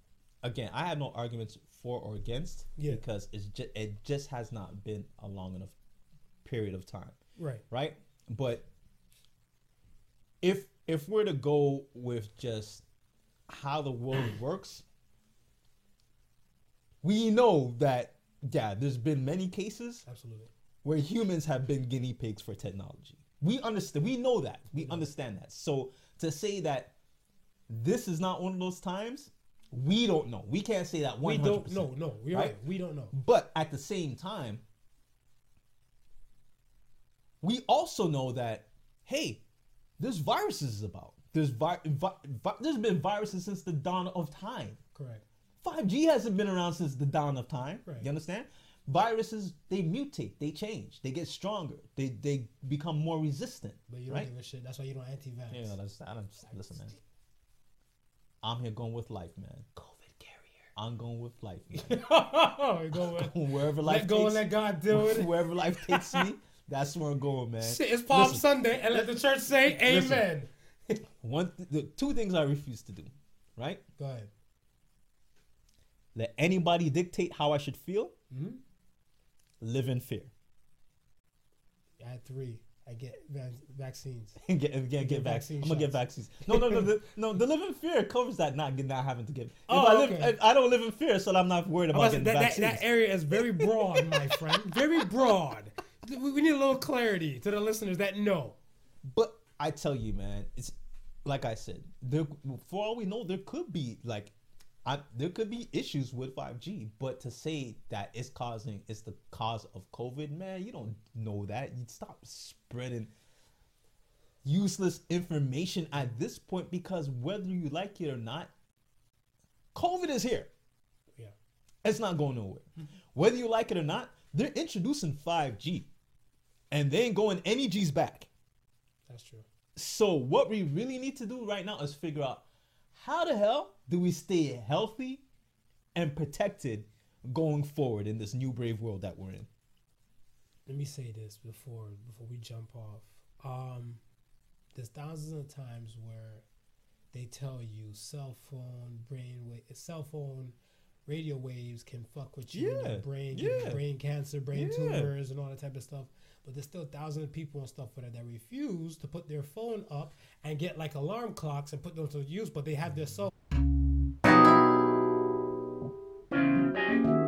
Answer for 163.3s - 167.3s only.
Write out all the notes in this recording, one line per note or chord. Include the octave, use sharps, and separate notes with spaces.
C#2
B2 F3 F#3 D#4 G4 G#4
E4
E2 C#3 C#4 E4 C5
F#3
G4 C#5 D#5 G#5
A#3 C#4 G#4
D#3 F#4 E5